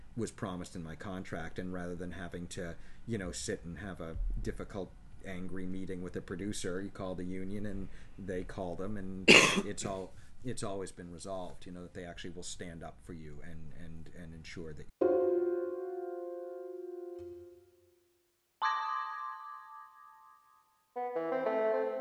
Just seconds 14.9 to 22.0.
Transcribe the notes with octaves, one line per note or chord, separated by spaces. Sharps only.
F4 F#4 C5
A5 C6 D6 D#6 G#6 A#6
B3
E3
C4
A3
C4